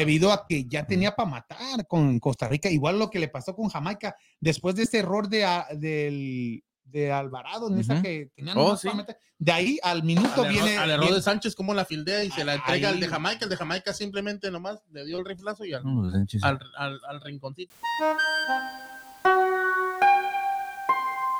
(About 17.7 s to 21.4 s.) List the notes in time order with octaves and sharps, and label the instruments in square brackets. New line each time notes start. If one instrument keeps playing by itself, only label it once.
[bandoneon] A#5
D#4
G6
C4
[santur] F#4
G5
C6